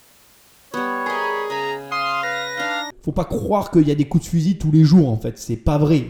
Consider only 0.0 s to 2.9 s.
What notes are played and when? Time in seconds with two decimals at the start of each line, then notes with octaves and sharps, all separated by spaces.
0.74 G3 B3 C#5
1.06 G#4 A#4 D#5 B5
1.50 C#3 G#5 A#5 B5
1.92 F5 C6 D#6
2.23 B4 A#6
2.57 D4 D#4 F5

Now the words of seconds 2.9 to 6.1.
faut pas croire qu'il y a des coups de fusil tous les jours en fait. C'est pas vrai.